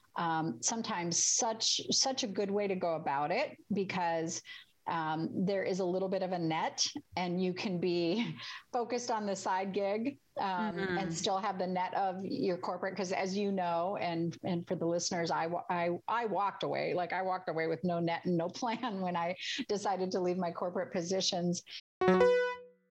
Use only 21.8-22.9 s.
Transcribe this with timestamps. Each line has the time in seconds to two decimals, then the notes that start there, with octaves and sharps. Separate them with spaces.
22.01 F#4
22.08 F#3
22.14 F#4
22.20 B4